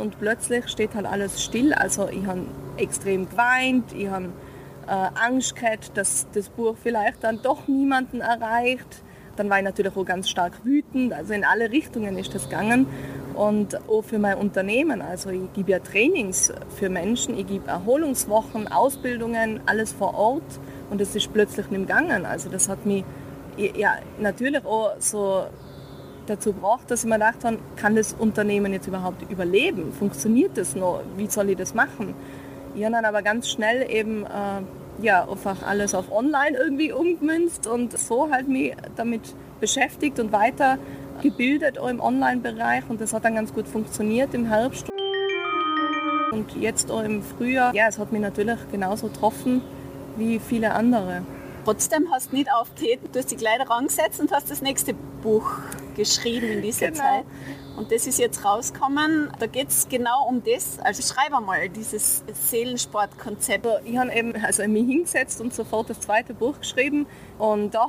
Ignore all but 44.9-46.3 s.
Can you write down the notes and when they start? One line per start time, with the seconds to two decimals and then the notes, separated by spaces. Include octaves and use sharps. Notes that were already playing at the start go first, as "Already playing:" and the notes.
Already playing: G4
44.98 G7
45.14 A#6
45.29 F4 D7
45.45 F4 D#6
45.52 D#4
45.61 G7
45.76 D4 A#6
45.88 D#4 D7
46.00 D4
46.08 D#4 D#6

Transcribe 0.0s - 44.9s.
und plötzlich steht halt alles still. Also ich habe extrem geweint, ich habe Angst gehabt, dass das Buch vielleicht dann doch niemanden erreicht. Dann war ich natürlich auch ganz stark wütend. Also in alle Richtungen ist das gegangen. Und auch für mein Unternehmen. Also ich gebe ja Trainings für Menschen, ich gebe Erholungswochen, Ausbildungen, alles vor Ort. Und das ist plötzlich nicht gegangen. Also das hat mich ja, natürlich auch so dazu gebracht, dass ich mir gedacht habe, kann das Unternehmen jetzt überhaupt überleben? Funktioniert das noch? Wie soll ich das machen? Ich habe dann aber ganz schnell eben äh, ja, einfach alles auf online irgendwie umgemünzt und so halt mich damit beschäftigt und weiter gebildet auch im Online-Bereich und das hat dann ganz gut funktioniert im Herbst